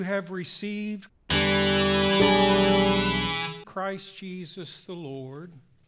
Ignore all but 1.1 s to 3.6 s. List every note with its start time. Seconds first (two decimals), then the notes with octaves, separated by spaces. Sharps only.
1.31 E2 D3 E3 G3
2.20 B1 D4 G#4 B5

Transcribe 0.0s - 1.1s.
have received